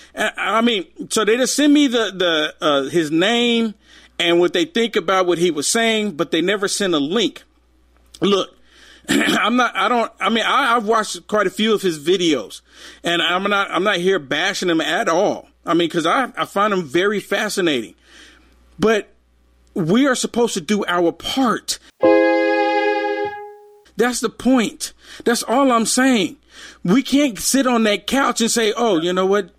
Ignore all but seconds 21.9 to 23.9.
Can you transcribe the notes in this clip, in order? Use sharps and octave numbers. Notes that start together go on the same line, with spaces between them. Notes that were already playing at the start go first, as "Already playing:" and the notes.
E4 G#4 C5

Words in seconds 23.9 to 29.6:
That's the point. That's all I'm saying. We can't sit on that couch and say, oh, you know what?